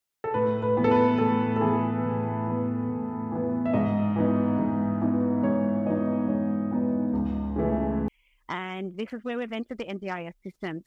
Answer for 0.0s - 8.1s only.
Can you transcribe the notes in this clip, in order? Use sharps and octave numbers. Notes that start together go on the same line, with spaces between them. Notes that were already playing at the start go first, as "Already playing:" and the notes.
A4
A2 B4
B4
E3 B3
A4
B4
A2 A4
A4
E3 B3 G#4
A2
E3 B3
A2
E3 B3
E5
G#2 D#5
E3 B3 D#4
G#2
E3 B3 D#4
G#2 C#5
E3 B3 D#4 D#5
G#2 C#5
E3 B3 D#4
C#2
C#3 E3 A3